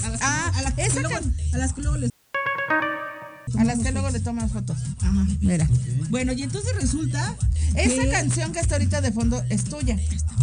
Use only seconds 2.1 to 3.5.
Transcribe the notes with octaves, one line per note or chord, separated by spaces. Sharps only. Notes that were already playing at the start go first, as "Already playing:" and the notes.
C#5
C#5
C#5
D#4
D5